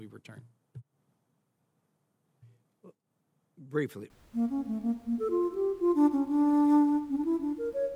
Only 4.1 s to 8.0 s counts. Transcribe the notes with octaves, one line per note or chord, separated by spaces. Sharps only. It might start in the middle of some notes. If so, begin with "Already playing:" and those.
A#3
C#4
A3
A#3
A#3
A4
F4
F4
G4
F4
D4
C#4
D4
C#4
D4
E4
D4
A#4
C#5